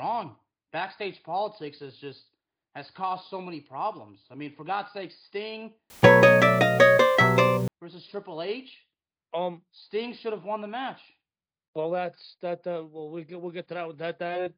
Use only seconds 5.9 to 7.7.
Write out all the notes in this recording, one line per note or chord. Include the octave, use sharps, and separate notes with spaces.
B1 B2 F#3 A3 B4 C#5
C#5 D#5
D5 E5
D#5 F5
C#5 D#5
C5 D5
C2 B2 F#3 E5
C5 D5